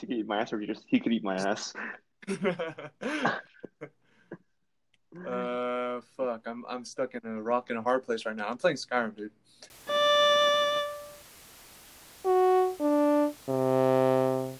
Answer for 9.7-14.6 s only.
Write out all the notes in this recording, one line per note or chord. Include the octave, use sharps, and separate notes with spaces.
D5
F#4
D4
C3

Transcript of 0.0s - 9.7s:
He could eat my ass, or he just he could eat my ass. uh, fuck. I'm I'm stuck in a rock and a hard place right now. I'm playing Skyrim, dude.